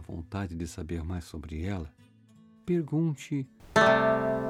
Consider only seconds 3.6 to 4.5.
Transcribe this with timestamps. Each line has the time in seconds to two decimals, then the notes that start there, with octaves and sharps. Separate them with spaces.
3.76 A3
3.81 G3
3.86 C3